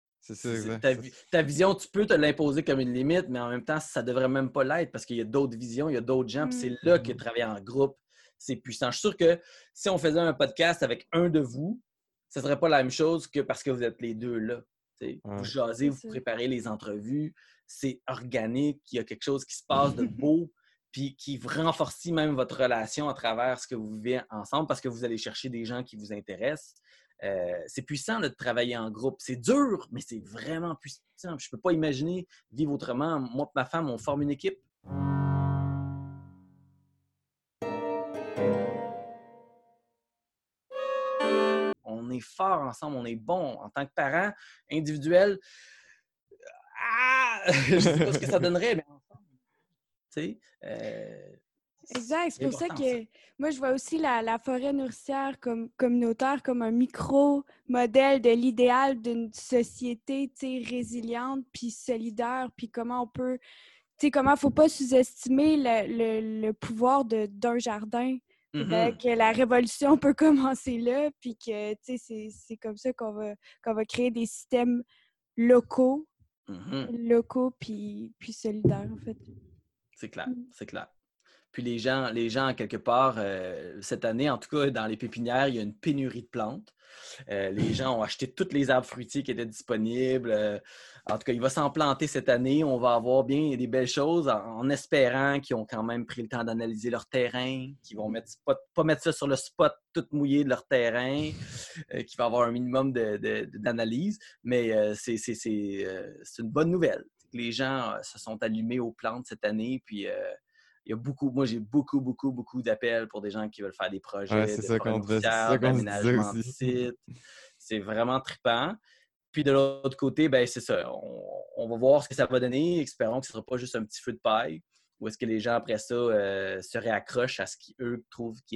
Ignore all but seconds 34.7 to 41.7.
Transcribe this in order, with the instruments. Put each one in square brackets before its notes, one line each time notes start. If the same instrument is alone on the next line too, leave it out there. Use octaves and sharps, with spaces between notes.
[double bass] F#2 C#3
[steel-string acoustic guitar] D4 A#4 E5
D#4 G#4 A4
G#2 C#3 F3 G3 A#4 B4
A#3
[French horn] C5 [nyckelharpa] C#5 D#5
[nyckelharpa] A3 G4 [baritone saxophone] D4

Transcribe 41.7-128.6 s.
On est fort ensemble, on est bon en tant que parents individuels. Ah! je ne sais pas ce que ça donnerait, mais ensemble. Euh, Exact. C'est pour ça que moi, je vois aussi la, forêt nourricière comme communautaire comme un micro-modèle de l'idéal d'une société résiliente puis solidaire, puis comment on peut. Tu sais, comment il ne faut pas sous-estimer le, pouvoir d'un jardin. Mm-hmm. que la révolution peut commencer là, puis que c'est comme ça qu'on va, qu'on va créer des systèmes locaux, mm-hmm. locaux puis, puis solidaires, en fait. C'est clair, mm. c'est clair. Puis les gens, les gens quelque part, euh, cette année, en tout cas, dans les pépinières, il y a une pénurie de plantes. Euh, les gens ont acheté tous les arbres fruitiers qui étaient disponibles. Euh, en tout cas, il va s'en planter cette année. On va avoir bien des belles choses en, espérant qu'ils ont quand même pris le temps d'analyser leur terrain, qu'ils vont mettre, pas, pas, mettre ça sur le spot tout mouillé de leur terrain, qu'il va avoir un minimum d'analyse. Mais c'est une bonne nouvelle. Les gens se sont allumés aux plantes cette année. Puis il y a beaucoup, moi j'ai beaucoup, beaucoup, beaucoup d'appels pour des gens qui veulent faire des projets, c'est ça qu'on d'aménagement de site. C'est vraiment trippant. Puis de l'autre côté, ben c'est ça. On, va voir ce que ça va donner. Espérons que ce ne sera pas juste un petit feu de paille. Ou est-ce que les gens, après ça, euh, se réaccrochent à ce qu'eux trouvent qui